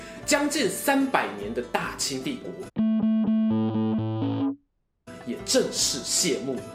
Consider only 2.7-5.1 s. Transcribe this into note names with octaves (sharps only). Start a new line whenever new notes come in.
A3
A3
A3
A2
A3
A2
C#4